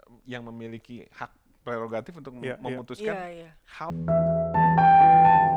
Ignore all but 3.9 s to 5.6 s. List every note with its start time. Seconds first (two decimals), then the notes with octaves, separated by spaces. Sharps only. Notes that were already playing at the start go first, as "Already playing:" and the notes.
Already playing: E2
4.08 E2 E5
4.54 E2 A5
4.78 G5
5.01 E3 G5
5.24 A5